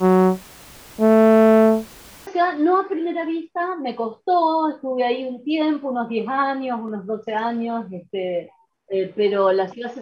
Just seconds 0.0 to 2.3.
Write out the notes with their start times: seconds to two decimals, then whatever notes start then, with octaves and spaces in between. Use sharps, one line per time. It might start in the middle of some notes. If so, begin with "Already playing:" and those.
Already playing: F#3
1.01 A3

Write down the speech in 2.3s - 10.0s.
ciudad, no a primera vista, me costó, estuve ahí un tiempo, unos 10 años, unos 12 años, este, pero la ciudad se